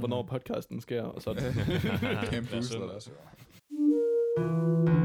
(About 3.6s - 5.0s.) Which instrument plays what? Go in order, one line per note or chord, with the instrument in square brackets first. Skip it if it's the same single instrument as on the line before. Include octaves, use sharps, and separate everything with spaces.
[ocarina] D4
A#4
[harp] E3 [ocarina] F4
[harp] D2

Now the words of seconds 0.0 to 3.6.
hvornår podcasten sker, og så Pæn boosted også.